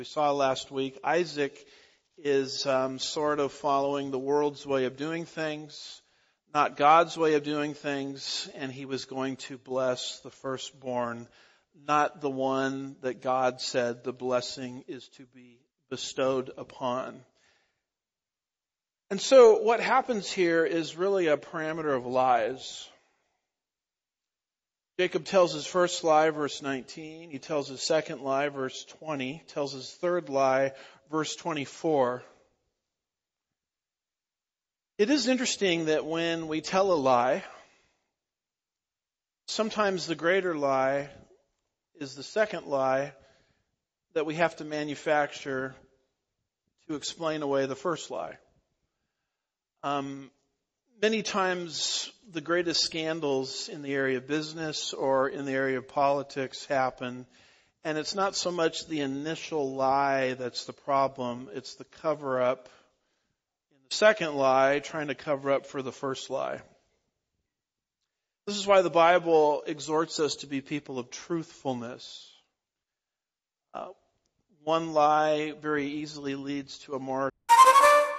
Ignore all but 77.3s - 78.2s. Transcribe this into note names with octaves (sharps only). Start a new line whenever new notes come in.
A#5
C6
C5
C#6
D5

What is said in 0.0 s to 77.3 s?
we saw last week, Isaac is um, sort of following the world's way of doing things, not God's way of doing things, and he was going to bless the firstborn, not the one that God said the blessing is to be bestowed upon. And so what happens here is really a parameter of lies. Jacob tells his first lie, verse 19. He tells his second lie, verse 20. He Tells his third lie, verse 24. It is interesting that when we tell a lie, sometimes the greater lie is the second lie that we have to manufacture to explain away the first lie. Um, many times the greatest scandals in the area of business or in the area of politics happen and it's not so much the initial lie that's the problem, it's the cover up in the second lie trying to cover up for the first lie. This is why the Bible exhorts us to be people of truthfulness. Uh, one lie very easily leads to a more